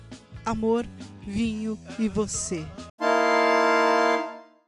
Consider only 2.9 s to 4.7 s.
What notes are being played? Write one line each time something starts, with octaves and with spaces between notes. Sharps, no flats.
A#3 D#4 E4 F5 A5 C6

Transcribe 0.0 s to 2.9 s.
amor, vinho e você.